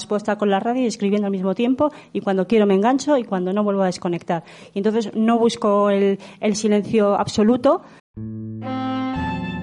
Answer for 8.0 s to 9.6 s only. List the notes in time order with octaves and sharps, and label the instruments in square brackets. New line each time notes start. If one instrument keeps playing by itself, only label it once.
[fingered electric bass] A2
[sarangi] C4
[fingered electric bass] E2 A#2 F#3 [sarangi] A5